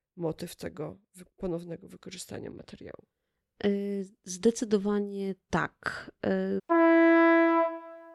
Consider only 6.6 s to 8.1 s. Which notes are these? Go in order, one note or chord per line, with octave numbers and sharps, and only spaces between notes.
E4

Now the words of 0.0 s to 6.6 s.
motyw tego ponownego wykorzystania materiału? E, zdecydowanie tak.